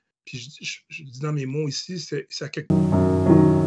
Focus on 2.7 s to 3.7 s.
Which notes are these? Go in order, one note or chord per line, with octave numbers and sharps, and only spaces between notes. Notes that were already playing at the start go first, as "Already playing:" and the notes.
Already playing: F#2 D#3 F#3 D#4
F#2
D#3 F#3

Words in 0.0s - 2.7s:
Puis je, dis dans mes mots ici, c'est à quelque